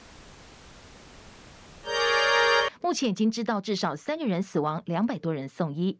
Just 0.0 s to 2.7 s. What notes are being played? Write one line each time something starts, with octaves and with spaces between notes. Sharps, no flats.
G#4 A#4 C#5 D5 A#5 G6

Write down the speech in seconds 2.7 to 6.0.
目前已经知道至少三个人死亡，两百多人送医。